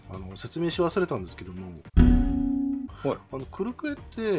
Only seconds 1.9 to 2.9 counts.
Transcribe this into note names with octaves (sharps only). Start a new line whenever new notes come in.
B3 C#4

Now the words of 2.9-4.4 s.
はい。あの、クルクエって、